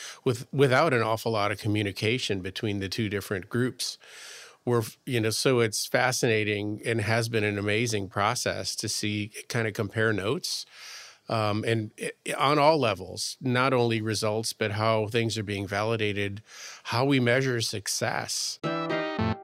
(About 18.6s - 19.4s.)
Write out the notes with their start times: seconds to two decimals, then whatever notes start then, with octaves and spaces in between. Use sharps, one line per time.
18.64 E3 D4 E5 G5
18.90 D#4 G4 D#5 F5
19.19 F2 A2 A3